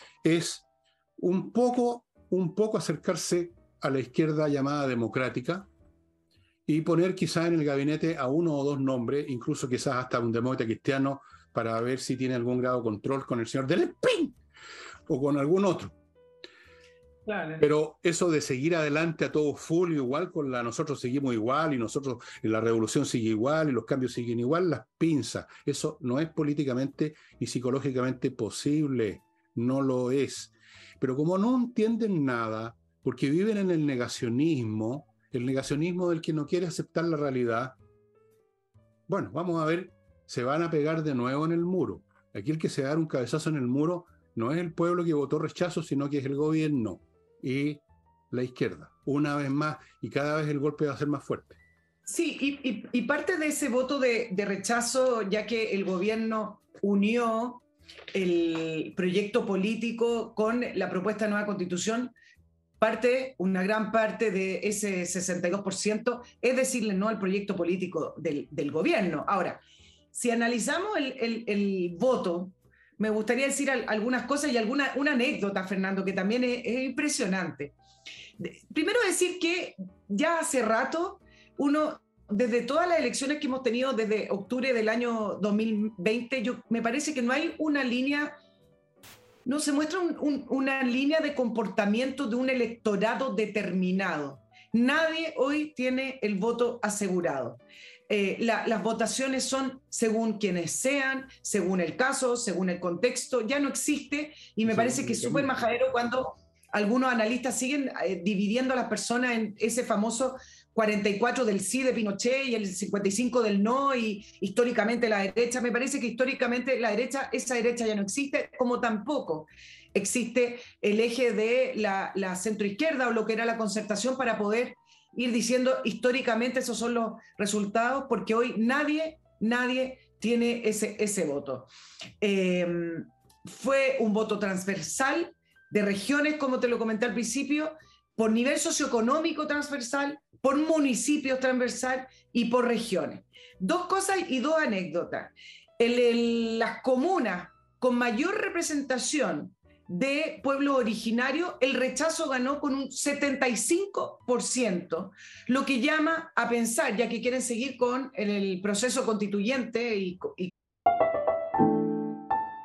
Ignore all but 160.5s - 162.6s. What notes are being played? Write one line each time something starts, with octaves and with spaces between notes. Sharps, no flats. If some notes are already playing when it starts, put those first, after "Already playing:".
F5
E5
D5
E5
A5
E3 A3 D4 G5
A5